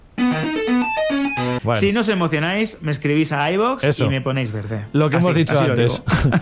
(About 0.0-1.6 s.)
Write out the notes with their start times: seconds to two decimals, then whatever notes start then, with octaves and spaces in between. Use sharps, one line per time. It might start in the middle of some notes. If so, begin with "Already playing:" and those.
0.19 B3
0.31 D#3
0.44 D#4
0.56 A4
0.67 B3
0.82 A5
0.97 D#5
1.10 C#4
1.25 G#5
1.37 B2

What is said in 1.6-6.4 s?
Bueno. Si no os emocionáis, me escribís a iBox y me ponéis verde. Lo que Así- hemos dicho antes.